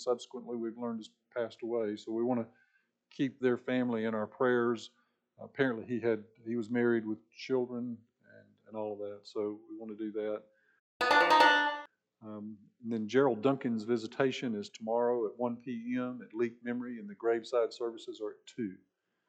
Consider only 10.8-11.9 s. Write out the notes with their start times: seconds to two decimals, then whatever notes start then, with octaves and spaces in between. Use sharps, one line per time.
11.01 B3
11.11 D4
11.20 F3
11.30 D#4
11.40 D4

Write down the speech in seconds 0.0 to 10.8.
subsequently we've learned has passed away. So we want to keep their family in our prayers. Apparently, he had he was married with children and, and all of that, so we want to do that.